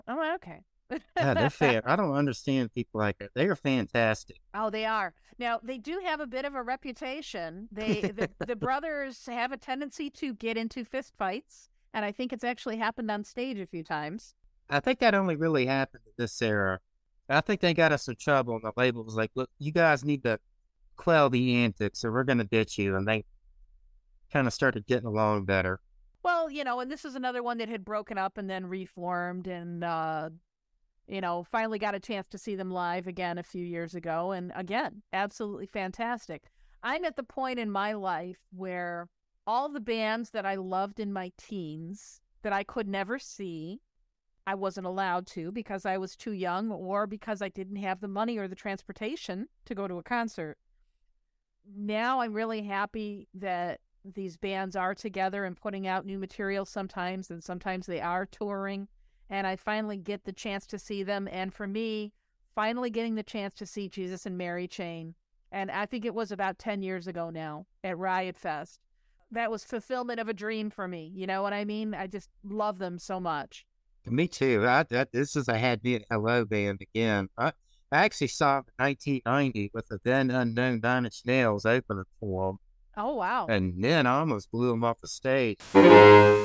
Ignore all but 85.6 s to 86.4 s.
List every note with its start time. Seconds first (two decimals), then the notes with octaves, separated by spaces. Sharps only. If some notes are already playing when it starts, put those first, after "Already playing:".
85.75 G2
85.82 F3
85.88 G#2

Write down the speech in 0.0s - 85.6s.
I'm like, okay. Yeah, they're fair. I don't understand people like that. They are fantastic. Oh, they are. Now they do have a bit of a reputation. They the, the brothers have a tendency to get into fist fights, and I think it's actually happened on stage a few times. I think that only really happened in this era. I think they got us in trouble, and the label was like, "Look, you guys need to quell the antics, or we're going to ditch you." And they kind of started getting along better. Well, you know, and this is another one that had broken up and then reformed, and uh, you know, finally got a chance to see them live again a few years ago, and again, absolutely fantastic. I'm at the point in my life where all the bands that I loved in my teens that I could never see, I wasn't allowed to because I was too young or because I didn't have the money or the transportation to go to a concert. Now I'm really happy that these bands are together and putting out new material sometimes, and sometimes they are touring. And I finally get the chance to see them. And for me, finally getting the chance to see Jesus and Mary Chain. And I think it was about 10 years ago now at Riot Fest. That was fulfillment of a dream for me. You know what I mean? I just love them so much. Me too. I, that, this is a had me at Hello band again. I, I actually saw them in 1990 with the then unknown Nine Inch Nails opening for them. Oh, wow. And then I almost blew them off the stage.